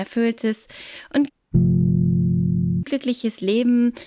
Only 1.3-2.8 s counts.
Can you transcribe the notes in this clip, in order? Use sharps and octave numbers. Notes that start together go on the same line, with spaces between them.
G1 C3 F3 A3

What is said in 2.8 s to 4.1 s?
glückliches Leben,